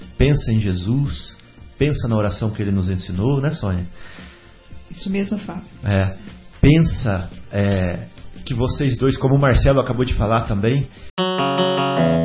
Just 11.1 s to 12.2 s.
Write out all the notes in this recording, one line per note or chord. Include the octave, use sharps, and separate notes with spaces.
F#3
C#3
F#3
C#3
E2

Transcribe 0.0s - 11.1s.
pensa em Jesus, pensa na oração que ele nos ensinou, né, Sônia? Isso mesmo, Fábio. É, pensa é, que vocês dois, como o Marcelo acabou de falar também,